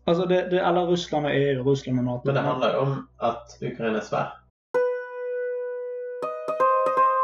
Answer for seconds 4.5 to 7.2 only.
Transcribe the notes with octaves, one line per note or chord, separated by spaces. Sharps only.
B4
D#5
D#5
C5
D#5
C5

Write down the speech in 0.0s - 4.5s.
Altså det, det, eller Russland og EU, Russland og Nato. Men det handler jo om at Ukraina er svær.